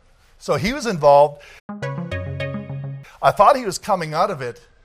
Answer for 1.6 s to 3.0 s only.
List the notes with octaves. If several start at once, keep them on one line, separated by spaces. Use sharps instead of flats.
G#3
C#3 B4 C#5
F3
F#2 C#5 D#5
C#3
C#3 C#5 D#5
G#3
C#3
C#3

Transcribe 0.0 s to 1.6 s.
so he was involved.